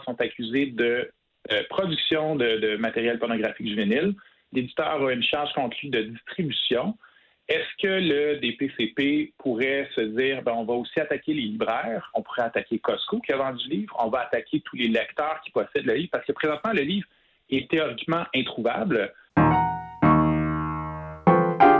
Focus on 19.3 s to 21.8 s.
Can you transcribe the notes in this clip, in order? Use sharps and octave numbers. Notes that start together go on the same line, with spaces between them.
D#2 A#2
F#5 A#5
D#2 C#6
F3 A4 B4 C5 G5 C#6
D4 F4 G4 G#4 F5 G5